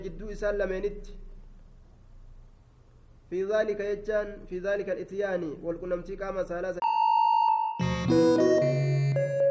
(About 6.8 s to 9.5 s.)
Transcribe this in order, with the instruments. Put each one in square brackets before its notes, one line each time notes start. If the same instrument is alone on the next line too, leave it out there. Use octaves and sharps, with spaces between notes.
[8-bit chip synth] A5 A#5
D2 B2 F3
B3 E4 B4
F#4 D#5
C#3
C#5